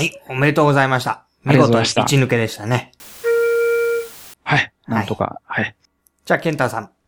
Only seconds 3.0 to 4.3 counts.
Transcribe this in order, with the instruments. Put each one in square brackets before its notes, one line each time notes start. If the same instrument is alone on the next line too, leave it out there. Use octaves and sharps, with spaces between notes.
[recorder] A#4